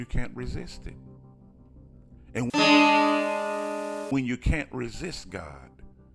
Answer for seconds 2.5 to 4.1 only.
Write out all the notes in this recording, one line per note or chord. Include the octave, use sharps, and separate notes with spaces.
G#3 D4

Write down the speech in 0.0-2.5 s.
you can't resist it. And